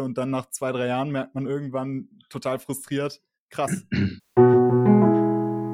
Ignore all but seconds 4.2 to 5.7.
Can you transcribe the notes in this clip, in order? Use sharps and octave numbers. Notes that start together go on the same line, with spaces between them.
B2 F#4
B2
B2
G#3
G#3 E4